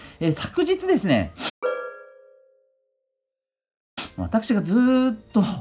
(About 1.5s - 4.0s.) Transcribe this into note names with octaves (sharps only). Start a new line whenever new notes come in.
G#4 B4 C5 D5